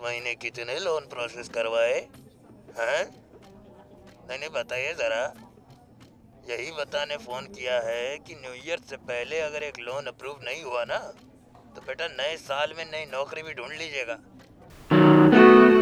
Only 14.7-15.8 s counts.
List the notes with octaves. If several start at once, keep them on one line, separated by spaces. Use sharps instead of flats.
D#3 F#3
A3 B3 F#4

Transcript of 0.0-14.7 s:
महीने कितने लोन प्रोसेस करवाए? हैं? नहीं नहीं बताइए ज़रा। यही बताने फ़ोन किया है कि न्यू ईयर से पहले अगर एक लोन अप्रूव नहीं हुआ ना तो बेटा नए साल में नई नौकरी भी ढूंढ लीजिएगा।